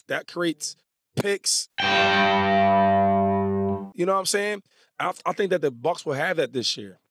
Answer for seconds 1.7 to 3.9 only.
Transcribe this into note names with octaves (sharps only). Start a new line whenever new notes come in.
G2 G5